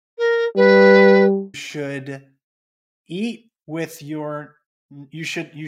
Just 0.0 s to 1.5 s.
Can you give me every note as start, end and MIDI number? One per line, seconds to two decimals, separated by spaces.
0.18 0.45 70
0.57 1.44 55
0.57 1.24 71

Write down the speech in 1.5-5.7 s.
should eat with your you should you